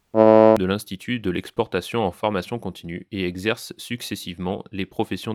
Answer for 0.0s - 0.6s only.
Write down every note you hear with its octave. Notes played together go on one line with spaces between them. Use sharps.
A2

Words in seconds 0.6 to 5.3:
de l'Institut de l'exportation en formation continue et exerce successivement les professions